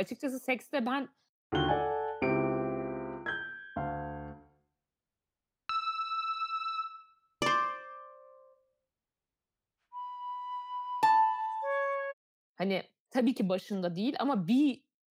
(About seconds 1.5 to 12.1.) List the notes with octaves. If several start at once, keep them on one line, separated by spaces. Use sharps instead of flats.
D#2 D3 F4 F#4 F#6 G7
A4 D5 F#5 G#5 A5
C#2 C4 E4 G4 D7
G6 G#6
D2 F5
E6
C5 D5
B5
A5
C#5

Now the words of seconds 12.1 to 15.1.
hani tabii ki başında değil ama bir